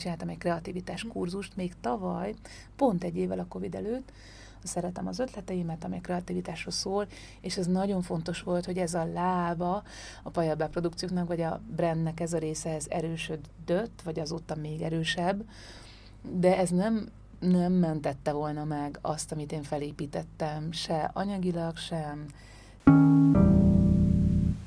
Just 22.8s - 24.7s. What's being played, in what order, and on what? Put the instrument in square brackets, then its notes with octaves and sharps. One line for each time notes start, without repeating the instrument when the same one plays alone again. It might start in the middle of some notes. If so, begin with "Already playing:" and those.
[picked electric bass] D#3 C#4
D1 E2 G3